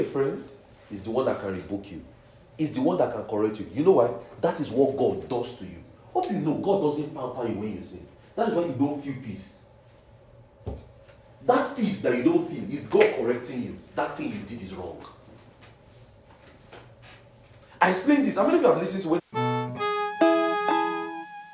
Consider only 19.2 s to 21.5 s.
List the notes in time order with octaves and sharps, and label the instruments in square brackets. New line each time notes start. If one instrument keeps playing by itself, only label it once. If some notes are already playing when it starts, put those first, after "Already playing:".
[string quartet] B2 [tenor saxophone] A4
[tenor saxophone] G#4 [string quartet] G#5
[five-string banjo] E4 [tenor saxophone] G#4
[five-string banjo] E4 A5